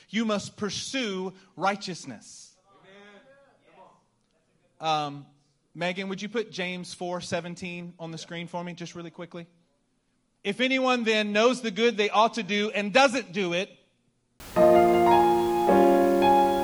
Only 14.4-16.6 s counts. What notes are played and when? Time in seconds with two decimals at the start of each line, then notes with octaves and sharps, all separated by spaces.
14.56 F3 A#3 F4 D#5
14.75 F5
14.93 F5
15.06 A#5
15.11 G#5
15.67 G3 C#4 F4
16.22 G#5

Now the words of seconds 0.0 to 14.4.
You must pursue righteousness. Um, Megan, would you put James 4 17 on the screen for me, just really quickly? If anyone then knows the good they ought to do and doesn't do it,